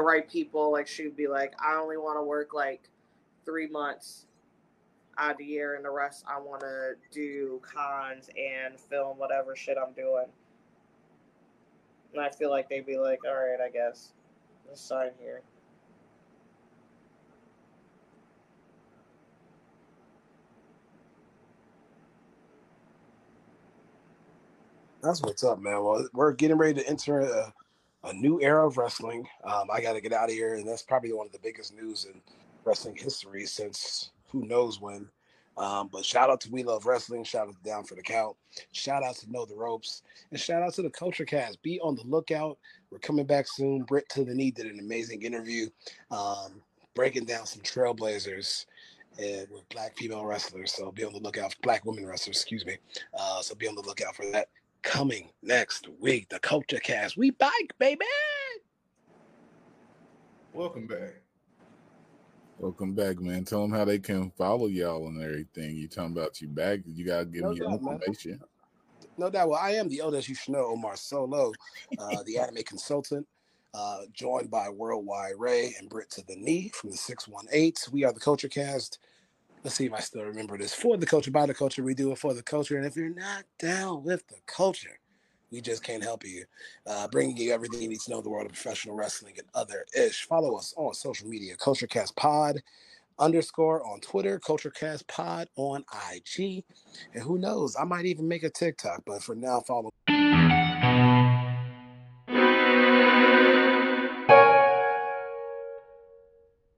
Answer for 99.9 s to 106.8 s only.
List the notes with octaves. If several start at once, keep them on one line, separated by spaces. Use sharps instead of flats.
D4
E2
F#5
B2
B3 C4 D#4 F#4 B4
A#4 C#5 F#5 G#5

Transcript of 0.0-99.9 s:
right people. Like she'd be like, I only want to work like three months year, and the rest I want to do cons and film whatever shit I'm doing. And I feel like they'd be like, all right, I guess, let's sign here. That's what's up, man. Well, we're getting ready to enter a, a new era of wrestling. Um, I got to get out of here, and that's probably one of the biggest news in wrestling history since who knows when. Um, but shout out to We Love Wrestling. Shout out to Down for the Count. Shout out to Know the Ropes. And shout out to the Culture Cast. Be on the lookout. We're coming back soon. Britt to the Knee did an amazing interview um, breaking down some trailblazers and with black female wrestlers. So be on the lookout. for Black women wrestlers, excuse me. Uh, so be on the lookout for that coming next week. The Culture Cast. We bike, baby. Welcome back. Welcome back, man. Tell them how they can follow y'all and everything. You talking about you back? You gotta give No your doubt, man. information. No doubt. Well, I am the oldest you should know, Omar Solo, uh, the anime consultant, uh, joined by Worldwide Ray and Britt to the Knee from the 618. We are the Culture Cast. Let's see if I still remember this. For the culture, by the culture, we do it for the culture. And if you're not down with the culture, we just can't help you. Uh, bringing you everything you need to know the world of professional wrestling and other ish. Follow us on social media, CultureCast Pod underscore on Twitter, CultureCast Pod on IG. And who knows, I might even make a TikTok. But for now, follow